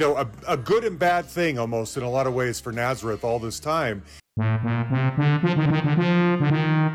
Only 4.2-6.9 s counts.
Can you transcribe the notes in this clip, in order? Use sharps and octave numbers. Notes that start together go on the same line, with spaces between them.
A2
A#2
C3
D3
F3
D#3
D3
D#3
D3
F3
D3
D#3